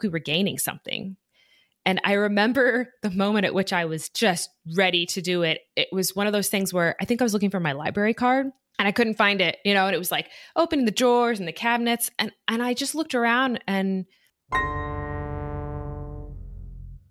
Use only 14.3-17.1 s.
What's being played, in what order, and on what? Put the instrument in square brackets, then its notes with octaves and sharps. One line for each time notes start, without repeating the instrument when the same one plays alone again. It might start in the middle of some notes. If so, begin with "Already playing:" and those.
[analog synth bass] F1 [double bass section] C#2 F#2 [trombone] D3 [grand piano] C6 A#6